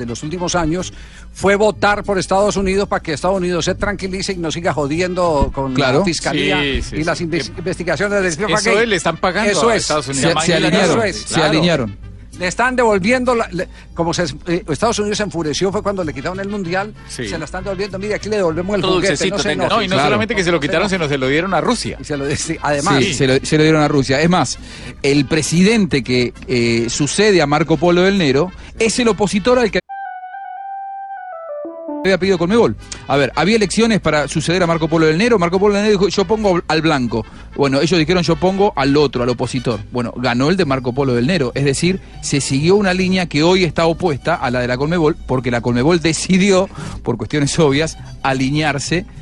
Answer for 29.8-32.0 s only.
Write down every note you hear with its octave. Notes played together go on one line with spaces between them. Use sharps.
G5
F#5
F#5
G5
F#5
G5
G5
F#5
E5
D5
E4
D4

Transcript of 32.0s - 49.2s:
había pedido Conmebol. A ver, había elecciones para suceder a Marco Polo del Nero. Marco Polo del Nero dijo, yo pongo al blanco. Bueno, ellos dijeron, yo pongo al otro, al opositor. Bueno, ganó el de Marco Polo del Nero. Es decir, se siguió una línea que hoy está opuesta a la de la Conmebol, porque la Conmebol decidió, por cuestiones obvias, alinearse